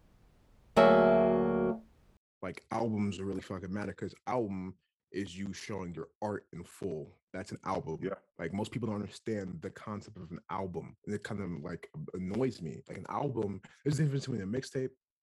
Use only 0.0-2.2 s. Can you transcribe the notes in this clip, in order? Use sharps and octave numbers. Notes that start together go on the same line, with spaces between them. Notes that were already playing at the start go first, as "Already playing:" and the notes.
D2 F#3 A#3 G#4 E5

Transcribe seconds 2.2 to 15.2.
Like albums really fucking matter because album is you showing your art in full. That's an album. Yeah. Like most people don't understand the concept of an album. And it kind of like annoys me. Like an album, there's a difference between a mixtape,